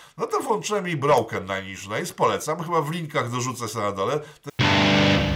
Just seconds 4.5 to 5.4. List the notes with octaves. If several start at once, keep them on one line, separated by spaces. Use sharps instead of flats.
D2 G2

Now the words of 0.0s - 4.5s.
No to włączyłem jej Broken Nine polecam, chyba w linkach dorzucę sobie na dole, to